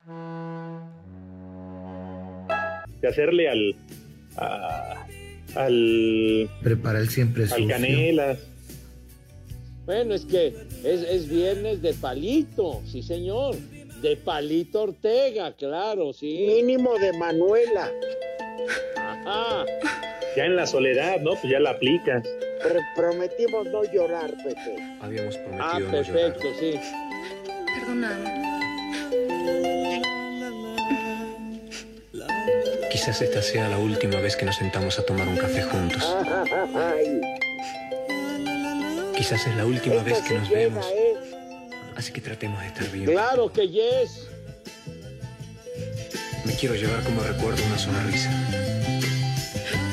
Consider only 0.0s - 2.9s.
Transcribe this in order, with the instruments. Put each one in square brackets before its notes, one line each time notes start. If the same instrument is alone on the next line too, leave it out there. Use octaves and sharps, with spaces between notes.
[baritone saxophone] E3
F#2
[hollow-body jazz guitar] E5 G#5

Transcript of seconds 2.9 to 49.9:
De hacerle al. a- al. Prepara el siempre al sucio. canelas. Bueno, es que es, es viernes de palito, sí, señor. De palito Ortega, claro, sí. Mínimo de Manuela. Ajá. Ya en la soledad, ¿no? Pues ya la aplicas. Pero prometimos no llorar, Pepe. Habíamos prometido Ah, no perfecto, sí. Perdóname. Quizás esta sea la última vez que nos sentamos a tomar un café juntos. Ay, Quizás es la última esta vez que nos vemos. ¿eh? Así que tratemos de estar bien. Claro que yes. Me quiero llevar como recuerdo una sonrisa.